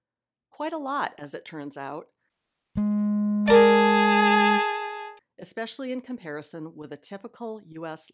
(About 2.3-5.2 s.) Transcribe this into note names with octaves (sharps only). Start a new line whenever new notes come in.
G#3
G#4 A#4 D5 A5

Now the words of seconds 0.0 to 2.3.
Quite a lot, as it turns out